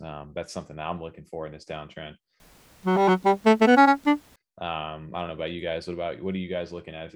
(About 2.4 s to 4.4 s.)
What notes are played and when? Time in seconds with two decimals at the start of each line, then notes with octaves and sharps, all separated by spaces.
2.86 F#3
2.97 G3
3.08 F#3
3.25 G3
3.46 A3
3.61 A3
3.67 B3
3.77 C#4
3.87 C#4
4.06 D4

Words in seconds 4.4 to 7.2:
Um, I don't know about you guys. What about what are you guys looking at?